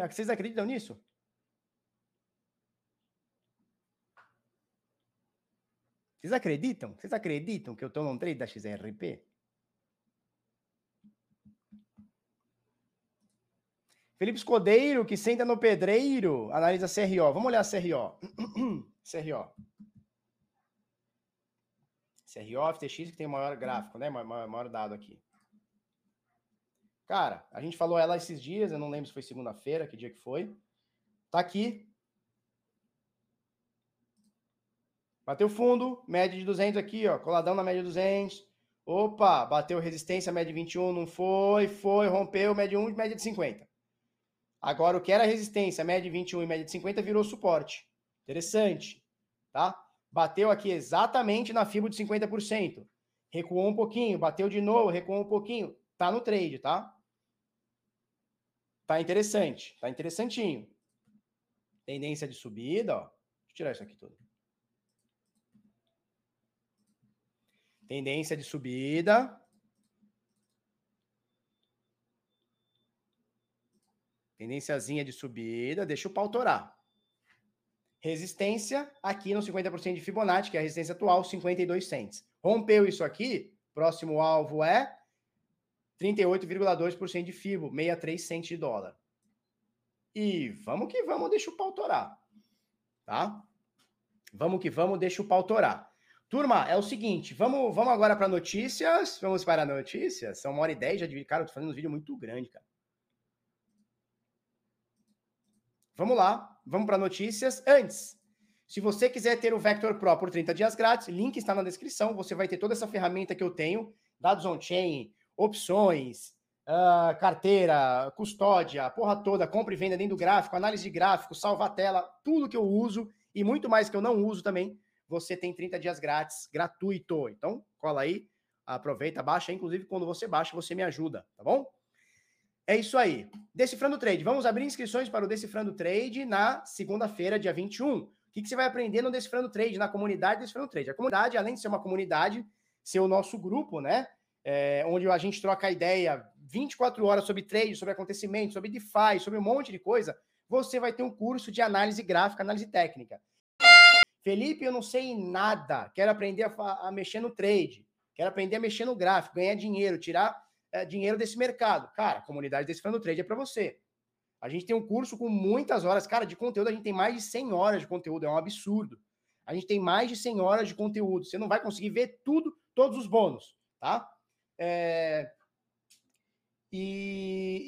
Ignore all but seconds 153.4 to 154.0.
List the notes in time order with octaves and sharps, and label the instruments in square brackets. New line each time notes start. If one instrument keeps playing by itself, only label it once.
[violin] F5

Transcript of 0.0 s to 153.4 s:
Vocês acreditam nisso? Vocês acreditam? Vocês acreditam que eu tô num trade da XRP? Felipe Escodeiro, que senta no pedreiro, analisa CRO. Vamos olhar CRO. CRO. CRO, FTX, que tem maior gráfico, né? Maior, maior dado aqui. Cara, a gente falou ela esses dias, eu não lembro se foi segunda-feira, que dia que foi. Tá aqui. Bateu fundo, média de 200 aqui, ó, coladão na média de 200. Opa, bateu resistência, média de 21, não foi, foi, rompeu, média de 1 média de 50. Agora, o que era resistência, média de 21 e média de 50, virou suporte. Interessante, tá? Bateu aqui exatamente na fibra de 50%. Recuou um pouquinho, bateu de novo, recuou um pouquinho. Tá no trade, tá? Tá interessante, tá interessantinho. Tendência de subida, ó. Deixa eu tirar isso aqui tudo. Tendência de subida. Tendênciazinha de subida, deixa o pau torar. Resistência aqui no 50% de Fibonacci, que é a resistência atual, 52 cents. Rompeu isso aqui, próximo alvo é 38,2% de Fibo, 63 cents de dólar. E vamos que vamos, deixa o pau torar. Tá? Vamos que vamos, deixa o pau torar. Turma, é o seguinte, vamos, vamos agora para notícias. Vamos para notícias. São uma hora e dez já de cara, eu tô fazendo um vídeo muito grande, cara. Vamos lá, vamos para notícias. Antes, se você quiser ter o Vector Pro por 30 dias grátis, link está na descrição. Você vai ter toda essa ferramenta que eu tenho, dados on-chain, opções, uh, carteira, custódia, porra toda, compra e venda dentro do gráfico, análise de gráfico, salva a tela, tudo que eu uso e muito mais que eu não uso também. Você tem 30 dias grátis, gratuito. Então, cola aí, aproveita, baixa. Inclusive, quando você baixa, você me ajuda, tá bom? É isso aí. Decifrando Trade. Vamos abrir inscrições para o Decifrando Trade na segunda-feira, dia 21. O que, que você vai aprender no Decifrando Trade, na comunidade Decifrando Trade? A comunidade, além de ser uma comunidade, ser o nosso grupo, né? É, onde a gente troca ideia 24 horas sobre trade, sobre acontecimentos, sobre DeFi, sobre um monte de coisa, você vai ter um curso de análise gráfica, análise técnica.